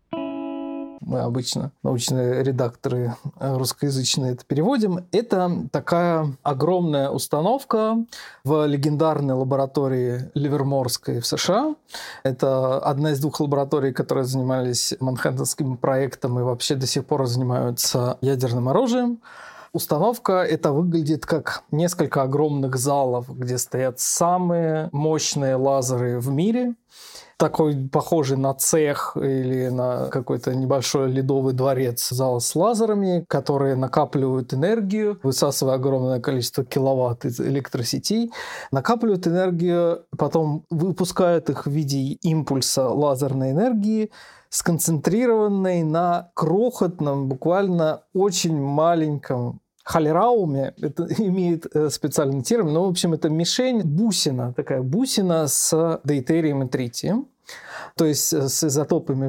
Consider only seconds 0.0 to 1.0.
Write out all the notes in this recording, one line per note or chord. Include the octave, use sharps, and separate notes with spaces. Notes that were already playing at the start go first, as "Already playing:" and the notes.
C#4 E4